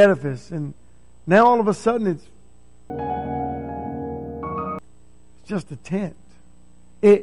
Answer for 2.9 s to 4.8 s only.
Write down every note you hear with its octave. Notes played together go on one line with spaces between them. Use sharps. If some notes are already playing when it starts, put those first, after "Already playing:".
Already playing: D#2 C#3 F#5
G#5
F#5
D#2 C#3
F5
G#5
D#2 C#3
F#2 D#3 C#6
D#6